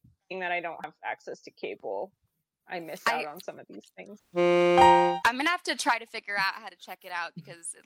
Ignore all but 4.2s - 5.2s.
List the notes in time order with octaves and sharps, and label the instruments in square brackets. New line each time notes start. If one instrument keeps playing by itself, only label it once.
[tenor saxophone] F3
[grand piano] G5 A#5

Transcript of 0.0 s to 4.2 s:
being that I don't have access to cable, I miss I- out on some of these things.